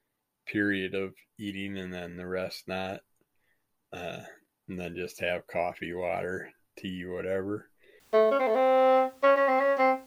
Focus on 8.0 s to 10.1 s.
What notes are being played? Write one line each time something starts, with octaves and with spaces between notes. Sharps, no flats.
A3
C#4
C4
A3
C4
C#4
C#4
C4
C#4
C4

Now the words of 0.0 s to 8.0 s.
period of eating and then the rest not uh, and then just have coffee water tea whatever